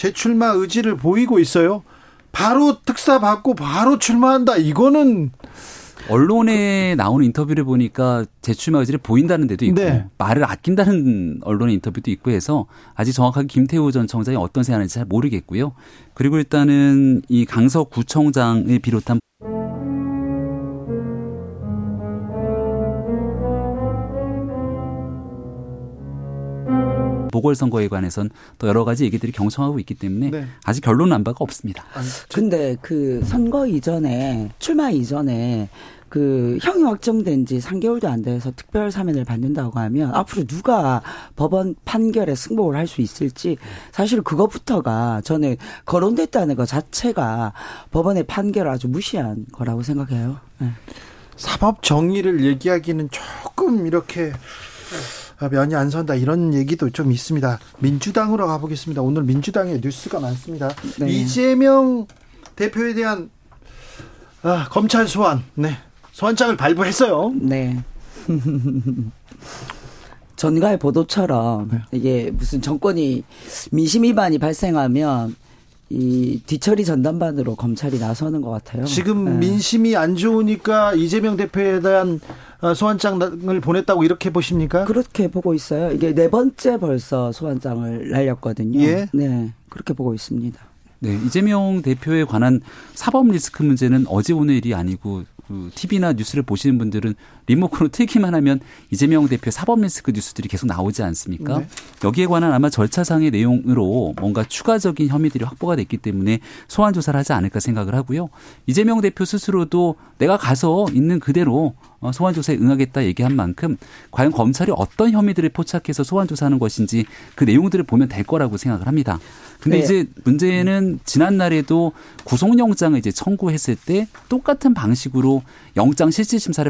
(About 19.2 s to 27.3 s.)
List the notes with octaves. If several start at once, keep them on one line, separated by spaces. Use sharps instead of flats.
F1 F2 C3 A3
C#4
D2 C#3
F1 F2 C3 A#3
A1 G2 G#3
G#3
C#2 C3 A3
B1 B2 A#3
B3
B1 A2 C4
C#4
F#1 E2 C3 C4
C2 B2
C#2 C#3
C#2 B2 C4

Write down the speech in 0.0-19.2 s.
재출마 의지를 보이고 있어요. 바로 특사 받고 바로 출마한다. 이거는 언론에 나오는 인터뷰를 보니까 재출마 의지를 보인다는 데도 있고 네. 말을 아낀다는 언론의 인터뷰도 있고 해서 아직 정확하게 김태우 전 청장이 어떤 생각하는지 잘 모르겠고요. 그리고 일단은 이 강서구청장을 비롯한